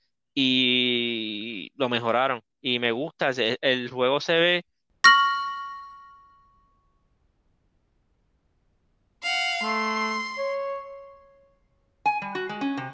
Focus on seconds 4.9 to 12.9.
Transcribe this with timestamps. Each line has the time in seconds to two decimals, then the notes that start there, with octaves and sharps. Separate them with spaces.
5.04 C#6 F6 A#6 F#7
9.23 F5 F#5
9.63 A3 C6
10.38 C#5
12.06 G#5
12.22 G3
12.35 F#4
12.49 G#3
12.61 C#4
12.77 C3